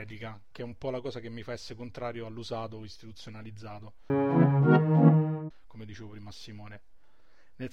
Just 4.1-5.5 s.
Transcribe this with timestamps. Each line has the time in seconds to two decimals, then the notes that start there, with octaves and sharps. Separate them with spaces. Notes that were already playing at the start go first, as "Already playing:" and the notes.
Already playing: C#3
4.31 E3 B3 E4
4.64 D#3 G#3 B3 F#4 A#4
4.96 E3 A#3 C#4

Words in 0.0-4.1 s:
etica, che è un po' la cosa che mi fa essere contrario all'usato istituzionalizzato,